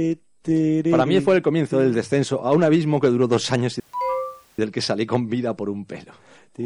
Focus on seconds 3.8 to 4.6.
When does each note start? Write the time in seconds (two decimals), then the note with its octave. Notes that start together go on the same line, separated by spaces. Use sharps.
3.93 B5
4.01 C5
4.08 D6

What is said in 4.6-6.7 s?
del que salí con vida por un pelo.